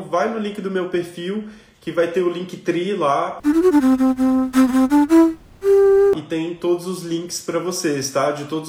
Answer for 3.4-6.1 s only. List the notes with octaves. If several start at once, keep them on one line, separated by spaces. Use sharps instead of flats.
D4
E4
F#4
D4
C4
C4
C4
C4
B3
C4
D4
E4
G4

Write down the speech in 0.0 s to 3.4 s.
vai no link do meu perfil que vai ter o link tri lá